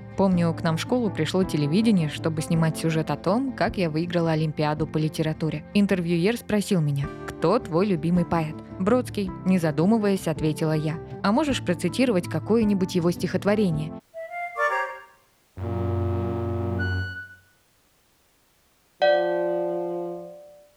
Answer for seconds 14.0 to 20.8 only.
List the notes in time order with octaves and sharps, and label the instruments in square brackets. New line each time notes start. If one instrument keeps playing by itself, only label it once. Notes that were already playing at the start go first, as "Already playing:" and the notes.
[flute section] E5
F5
A#4 D5 C#6 D6
G4 C5 C#5 A#5
[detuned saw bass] F#2 [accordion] A#2
[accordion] F#6
[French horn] F3 [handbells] D5 F#5